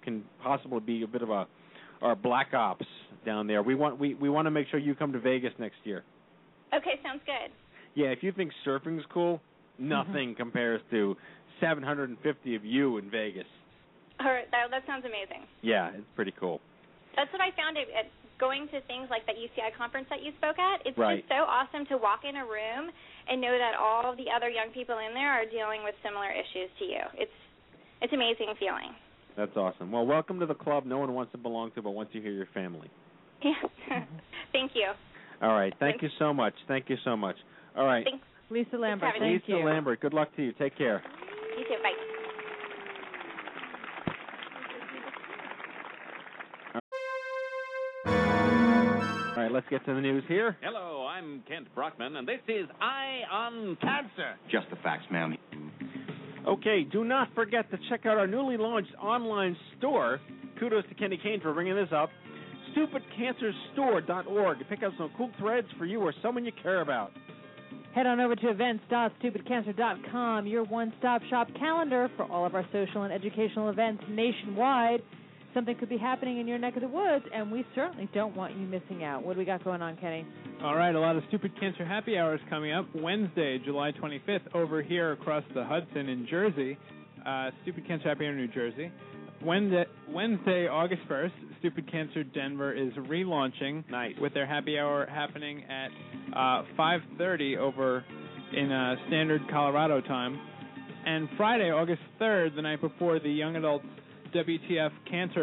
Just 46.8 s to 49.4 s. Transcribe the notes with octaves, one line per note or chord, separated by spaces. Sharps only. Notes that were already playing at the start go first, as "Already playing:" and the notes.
C5
E2 G#2 A#3 B4 C#6 A6
E6 G6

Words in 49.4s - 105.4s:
right, let's get to the news here. Hello, I'm Kent Brockman, and this is Eye on Cancer. Just the facts, ma'am. Okay, do not forget to check out our newly launched online store. Kudos to Kenny Kane for bringing this up. StupidCancerStore.org to pick up some cool threads for you or someone you care about. Head on over to events.stupidcancer.com, your one-stop shop calendar for all of our social and educational events nationwide. Something could be happening in your neck of the woods, and we certainly don't want you missing out. What do we got going on, Kenny? All right, a lot of Stupid Cancer Happy Hours coming up Wednesday, July 25th, over here across the Hudson in Jersey. Uh, Stupid Cancer Happy Hour, New Jersey. Wednesday, Wednesday, August 1st, Stupid Cancer Denver is relaunching nice. with their happy hour happening at uh, 5:30 over in uh, Standard Colorado time. And Friday, August 3rd, the night before the Young Adults WTF Cancer